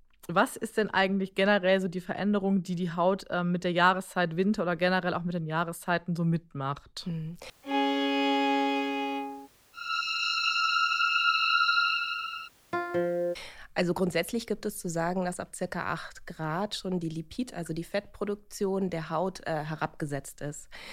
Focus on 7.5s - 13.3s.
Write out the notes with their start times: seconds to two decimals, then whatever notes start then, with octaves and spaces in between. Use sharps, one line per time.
7.66 C#4 G#4
9.72 E6 F6
12.73 F4
12.94 F3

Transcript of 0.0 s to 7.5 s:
Was ist denn eigentlich generell so die Veränderung, die die Haut äh, mit der Jahreszeit Winter oder generell auch mit den Jahreszeiten so mitmacht?